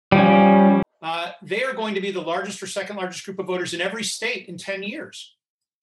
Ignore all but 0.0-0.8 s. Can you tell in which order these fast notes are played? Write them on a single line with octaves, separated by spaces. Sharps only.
G3 F3 C#4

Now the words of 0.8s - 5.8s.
uh, they are going to be the largest or second largest group of voters in every state in 10 years.